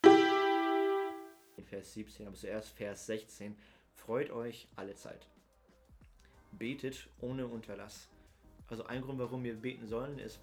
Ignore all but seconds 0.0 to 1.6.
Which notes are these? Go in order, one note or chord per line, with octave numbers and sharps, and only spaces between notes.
E4 G4